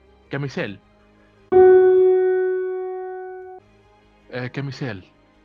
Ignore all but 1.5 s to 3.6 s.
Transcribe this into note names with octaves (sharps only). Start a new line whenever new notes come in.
F#4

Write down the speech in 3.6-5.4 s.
آه كمثال